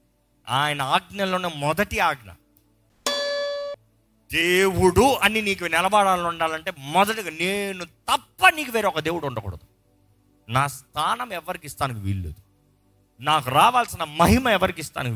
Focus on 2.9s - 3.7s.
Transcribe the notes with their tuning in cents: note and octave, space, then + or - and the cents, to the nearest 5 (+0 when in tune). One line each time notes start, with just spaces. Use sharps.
D5 -45